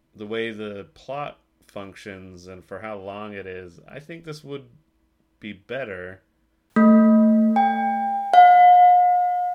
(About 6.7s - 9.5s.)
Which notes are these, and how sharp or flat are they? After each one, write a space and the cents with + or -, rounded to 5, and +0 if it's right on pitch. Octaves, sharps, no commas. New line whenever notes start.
A3 +20
G5 +30
F5 +45